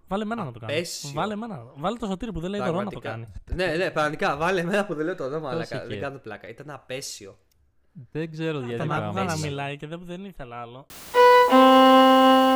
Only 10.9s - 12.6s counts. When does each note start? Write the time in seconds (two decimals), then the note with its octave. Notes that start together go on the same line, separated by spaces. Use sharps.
11.15 B4
11.50 C4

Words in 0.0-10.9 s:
Βάλε εμένα να το κάνεις. Απέσιο. Βάλε εμένα. Βάλε το σωτήρι που δεν λέει το ρο να το Πραγματικά. κάνεις. Ναι, ναι, πραγματικά. Βάλε εμένα που δεν λέω το όνομα, αλλά Πώς είχε. δεν κάνω πλάκα. Ήταν απέσιο. Δεν ξέρω γιατί Τον άκουγα να πράγμα. μιλάει και δεν, δεν ήθελα άλλο.